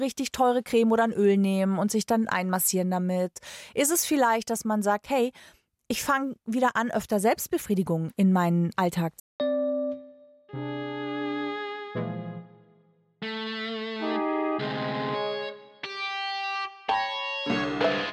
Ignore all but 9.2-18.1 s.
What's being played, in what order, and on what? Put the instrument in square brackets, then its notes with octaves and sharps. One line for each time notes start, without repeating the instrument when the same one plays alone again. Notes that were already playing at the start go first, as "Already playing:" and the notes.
[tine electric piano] C4 D5
[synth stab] C3 [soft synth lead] D4 [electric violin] G#4
[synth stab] A#2 E3 G#3 [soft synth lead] F3
[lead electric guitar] A3
[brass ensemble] D#4 G4 G#4
[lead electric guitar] D2 C3 [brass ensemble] G#3
[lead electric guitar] C#5
[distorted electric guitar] G4
[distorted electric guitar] C#5 [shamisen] G5 [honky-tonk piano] A5 B5 A#6
[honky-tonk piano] C2 D3
[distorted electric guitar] G#3 F4 [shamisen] B4 C5 E5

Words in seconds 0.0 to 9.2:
richtig teure Creme oder ein Öl nehmen und sich dann einmassieren damit. Ist es vielleicht, dass man sagt, hey, ich fange wieder an, öfter Selbstbefriedigung in meinen Alltag